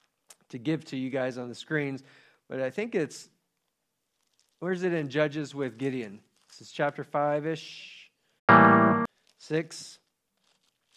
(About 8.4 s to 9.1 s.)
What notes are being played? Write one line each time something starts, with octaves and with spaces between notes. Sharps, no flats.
A2 E3 G3 A#3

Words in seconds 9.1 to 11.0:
six.